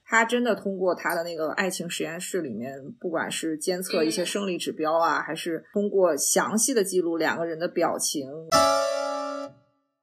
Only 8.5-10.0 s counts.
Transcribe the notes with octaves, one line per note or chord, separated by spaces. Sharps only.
C#4 D5 E5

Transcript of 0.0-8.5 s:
他真的通过他的那个爱情实验室里面，不管是监测一些生理指标啊，还是通过详细的记录两个人的表情、